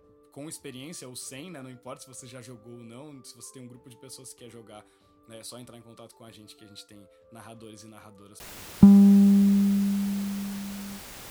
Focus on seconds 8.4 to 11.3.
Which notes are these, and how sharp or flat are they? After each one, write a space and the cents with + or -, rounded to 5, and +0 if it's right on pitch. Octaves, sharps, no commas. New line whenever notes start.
G3 +30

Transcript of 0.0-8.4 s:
com experiência ou sem, né, não importa se você já jogou ou não, se você tem um grupo de pessoas que quer jogar? É só entrar em contato com a gente que a gente tem narradores e narradoras